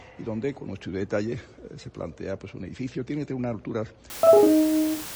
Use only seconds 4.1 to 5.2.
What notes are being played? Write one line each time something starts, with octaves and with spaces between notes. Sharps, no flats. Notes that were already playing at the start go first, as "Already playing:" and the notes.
E5
G#4
D#4